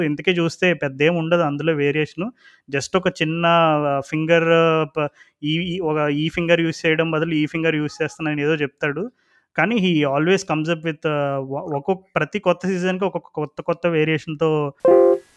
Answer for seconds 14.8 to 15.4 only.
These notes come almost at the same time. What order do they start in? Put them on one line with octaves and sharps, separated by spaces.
C5 F4 G4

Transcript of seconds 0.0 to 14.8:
ఇంతకీ చూస్తే పెద్ద ఏం ఉండదు అందులో వేరియేషను జస్ట్ ఒక చిన్న ఫింగర్ ఈ ఒక ఈ ఫింగర్ యూస్ చేయడం బదులు ఈ ఫింగర్ యూస్ చేస్తానని ఏదో చెప్తాడు. కానీ he always comes up with ఒక్కొక్క ప్రతి కొత్త సీజన్కి ఒక్కొక్క కొత్త కొత్త వేరియేషన్తో